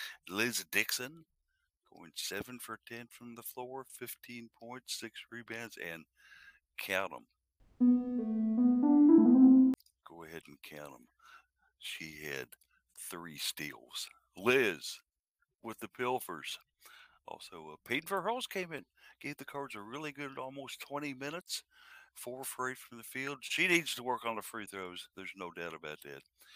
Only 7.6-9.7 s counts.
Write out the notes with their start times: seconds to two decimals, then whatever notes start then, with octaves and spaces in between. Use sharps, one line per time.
7.80 B3
8.18 A3
8.57 B3
8.83 D4
9.09 E4
9.18 A3
9.25 B3
9.34 C4